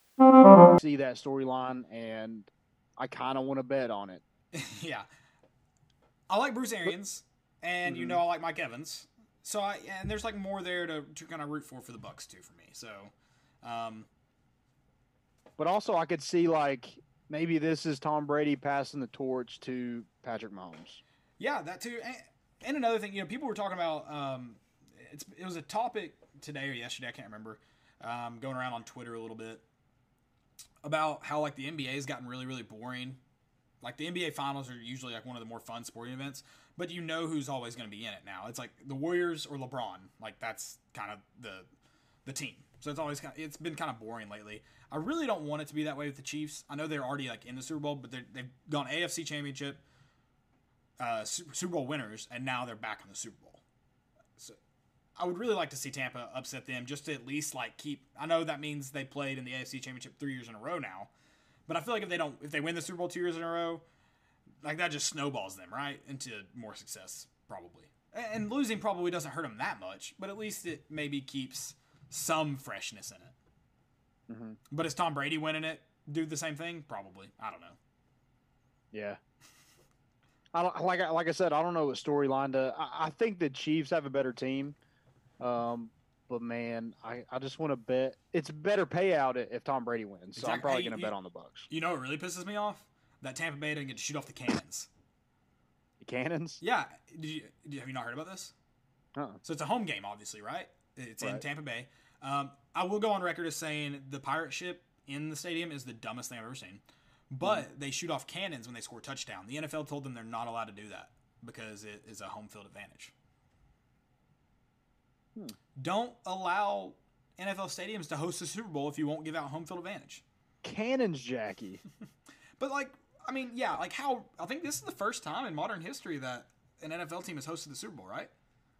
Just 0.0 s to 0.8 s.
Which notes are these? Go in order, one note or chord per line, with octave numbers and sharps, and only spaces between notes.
C4
C4
G3
F3